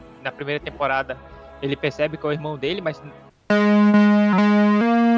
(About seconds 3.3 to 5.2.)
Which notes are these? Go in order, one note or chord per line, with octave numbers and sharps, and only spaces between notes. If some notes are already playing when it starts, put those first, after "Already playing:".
G#3
G#3
F#3
G#3
A#3